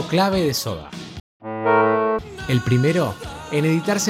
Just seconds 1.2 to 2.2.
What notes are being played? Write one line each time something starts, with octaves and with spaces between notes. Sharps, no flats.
A2
A3 A#4